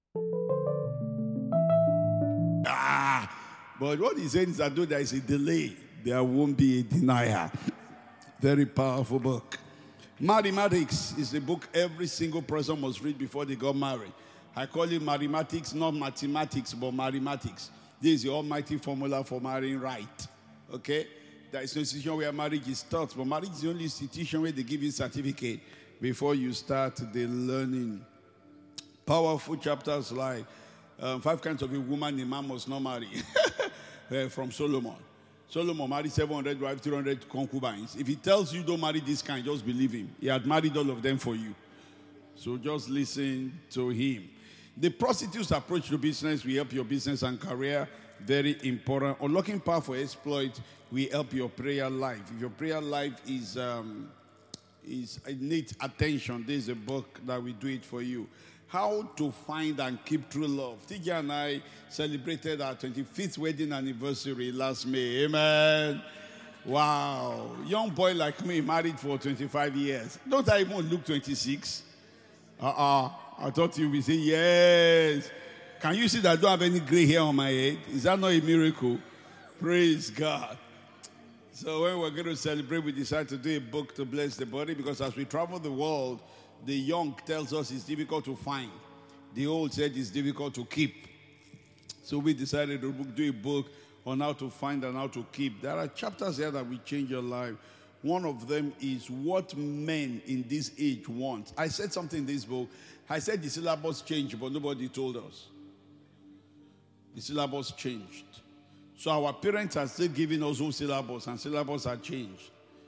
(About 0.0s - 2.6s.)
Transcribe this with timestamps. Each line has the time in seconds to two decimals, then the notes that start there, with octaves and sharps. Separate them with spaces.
0.15 F3 A4
0.33 F3 B4
0.49 D3 C5
0.67 D3 D5
0.84 B2
1.01 A3
1.19 A3
1.36 C4
1.52 E3 E5
1.70 A2 E5
1.87 D4
2.04 A2
2.22 D4
2.38 E3